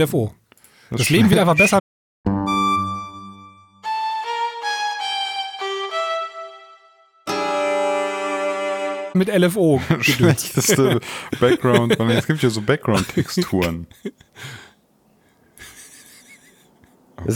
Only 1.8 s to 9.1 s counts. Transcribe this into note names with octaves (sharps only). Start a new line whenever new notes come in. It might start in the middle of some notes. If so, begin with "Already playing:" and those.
G2
D6
A5
A#4
G#5
G5
G4
E5
G3 D4 E4 G#4